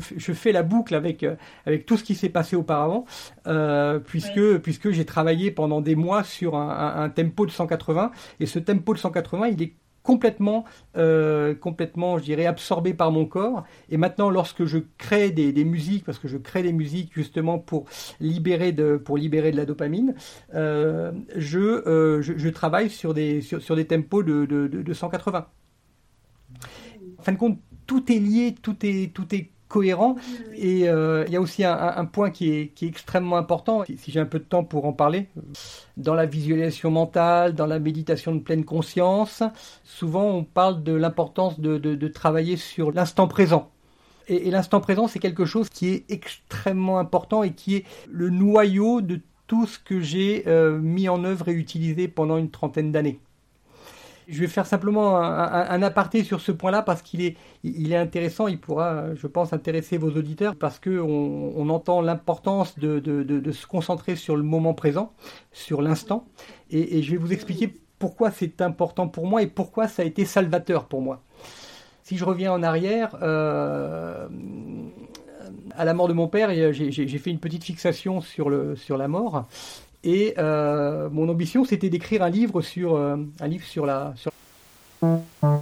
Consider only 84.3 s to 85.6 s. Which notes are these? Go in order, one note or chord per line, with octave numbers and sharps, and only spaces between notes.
E3
D3